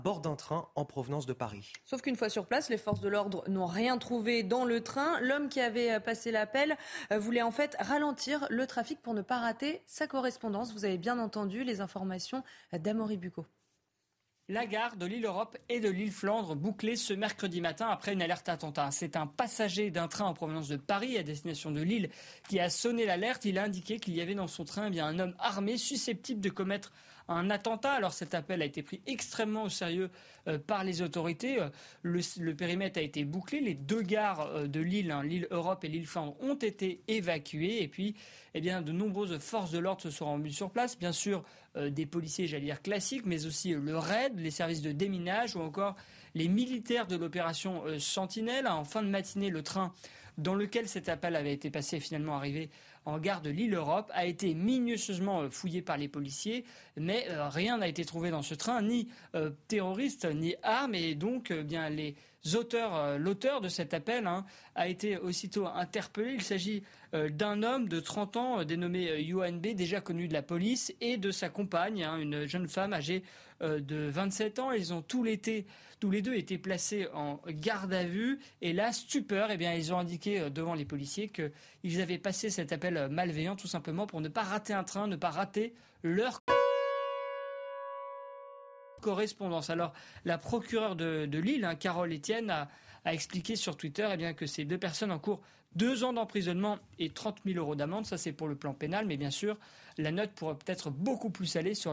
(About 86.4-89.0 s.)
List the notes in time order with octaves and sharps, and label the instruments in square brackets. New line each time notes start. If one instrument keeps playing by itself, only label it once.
[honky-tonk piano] B4 C#5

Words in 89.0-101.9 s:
correspondance. Alors la procureure de, Lille, hein, Carole Etienne, a, expliqué sur Twitter eh bien, que ces deux personnes en cours deux ans d'emprisonnement et 30 000 euros d'amende. Ça c'est pour le plan pénal, mais bien sûr la note pourrait peut-être beaucoup plus aller sur